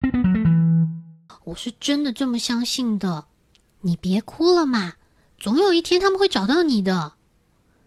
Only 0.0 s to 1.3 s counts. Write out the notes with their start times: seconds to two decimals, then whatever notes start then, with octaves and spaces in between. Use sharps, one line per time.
0.04 C4
0.14 B3
0.24 F#3
0.34 A3
0.45 E3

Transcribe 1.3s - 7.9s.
我是真的这么相信的。你别哭了嘛，总有一天他们会找到你的。